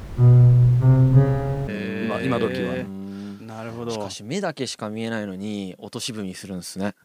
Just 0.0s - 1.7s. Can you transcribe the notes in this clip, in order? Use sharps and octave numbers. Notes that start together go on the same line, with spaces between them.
B2
C3
C#3